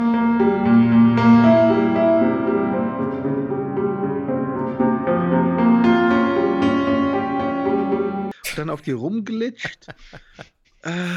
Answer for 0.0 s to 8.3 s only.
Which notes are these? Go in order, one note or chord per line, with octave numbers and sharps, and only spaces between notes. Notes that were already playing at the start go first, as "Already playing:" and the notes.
Already playing: A#3
A#3
G3
A#2
A#2
A#3
E4
G3
E4
C3
G3
C4
C#3
C#3
G3
G3
C#3
C4
C3
C3
F3
C3
A#3
F4
C#4
G3
C#4
C#4
G4
C#4
G3
G3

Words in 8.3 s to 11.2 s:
und dann auf die rumglitscht. äh,